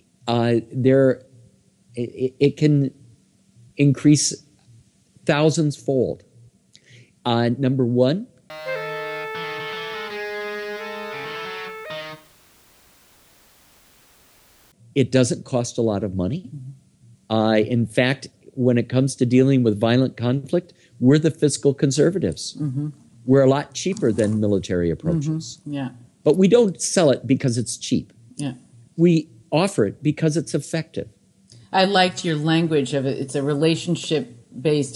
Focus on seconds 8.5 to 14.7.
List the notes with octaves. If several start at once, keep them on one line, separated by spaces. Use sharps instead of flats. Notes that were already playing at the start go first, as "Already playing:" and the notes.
Already playing: D#3
C5
A4
E3
D#3
D#3
F#3
E3
G#3
G#3 G#4
A4
C#3
D#3
E3
F#3
D#5
D#3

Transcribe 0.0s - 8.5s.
uh, there it, it, can increase thousands fold. Uh, number one,